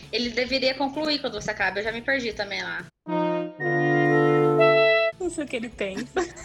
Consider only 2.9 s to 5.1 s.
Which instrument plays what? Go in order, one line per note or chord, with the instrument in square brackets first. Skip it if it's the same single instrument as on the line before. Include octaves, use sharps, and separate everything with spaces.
[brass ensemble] F3 D#4
[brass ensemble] D3 B3 F4 [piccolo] A#6
[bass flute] A4
[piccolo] E5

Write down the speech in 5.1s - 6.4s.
Não sei o que ele pensa.